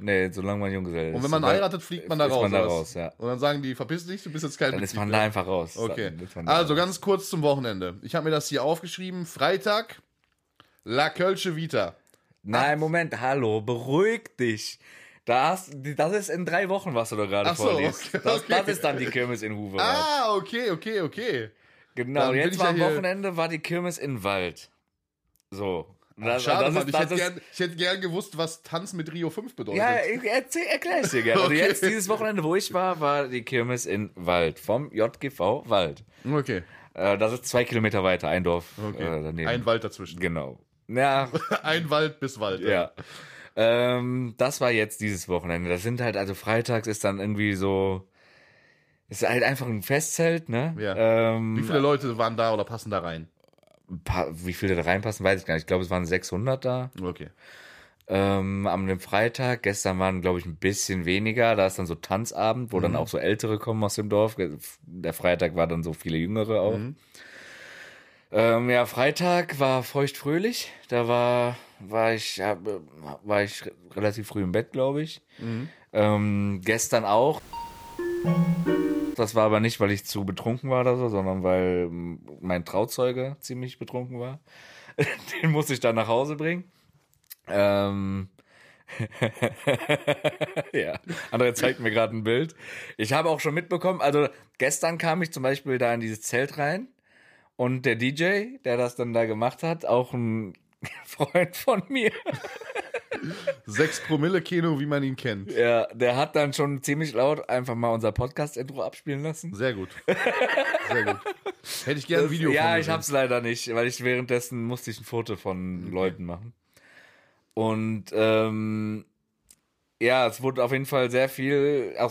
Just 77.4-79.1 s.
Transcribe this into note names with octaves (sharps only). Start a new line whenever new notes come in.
A#5
F4
E3 F3 C#5 D#5 C#6 C#7
D4 D#4 F#4 A#4 D5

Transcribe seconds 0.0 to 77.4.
Nee, solange man Junggeselle ist. Und wenn man heiratet, fliegt man da ist raus. man da raus, ja. Und dann sagen die, verpiss dich, du bist jetzt kein Dann ist Betrieb man da einfach raus. Okay. Ist Also raus. ganz kurz zum Wochenende. Ich habe mir das hier aufgeschrieben. Freitag, La Kölsche Vita. Nein, Moment, hallo, beruhig dich. Das, das ist in drei Wochen, was du da gerade Ach so, vorliest. okay, das, okay. das ist dann die Kirmes in Huverath. Ah, okay, okay, okay. genau, dann jetzt war ja am Wochenende war die Kirmes in Wald. So. Das, Schade, das ist, ich, hätte ist, gern, ich hätte gern gewusst, was Tanz mit Rio 5 bedeutet. Ja, ich erzähl, erklär ich dir gerne. Also Okay. jetzt, dieses Wochenende, wo ich war, war die Kirmes in Wald. Vom JGV Wald. Okay, Äh, das ist zwei Kilometer weiter, ein Dorf okay. äh, daneben. Ein Wald dazwischen. genau. Ja, Ein Wald bis Wald. ja. Ähm, das war jetzt dieses Wochenende. Das sind halt, also freitags ist dann irgendwie so, ist halt einfach ein Festzelt, ne? Ja. Ähm, Wie viele Leute waren da oder passen da rein? ein paar, wie viele da reinpassen, weiß ich gar nicht. Ich glaube, es waren 600 da. Okay. Ähm, am dem Freitag, gestern waren, glaube ich, ein bisschen weniger. Da ist dann so Tanzabend, wo dann auch so Ältere kommen aus dem Dorf. Der Freitag war dann so viele Jüngere auch. Ähm, ja, Freitag war feuchtfröhlich. Da war, war ich, ja, war ich relativ früh im Bett, glaube ich. Ähm, gestern auch.